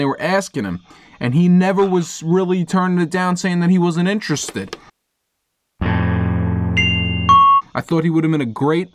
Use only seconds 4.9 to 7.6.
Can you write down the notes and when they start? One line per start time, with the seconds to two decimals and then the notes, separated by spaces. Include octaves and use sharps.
5.81 F2 A2
6.77 C7 F7
7.29 C#6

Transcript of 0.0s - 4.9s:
they were asking him. And he never was really turning it down, saying that he wasn't interested.